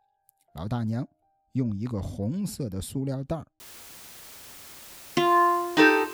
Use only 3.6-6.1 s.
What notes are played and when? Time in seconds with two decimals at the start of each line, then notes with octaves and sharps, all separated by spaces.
5.17 F4
5.77 D#4 G4 A4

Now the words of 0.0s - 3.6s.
老大娘用一个红色的塑料袋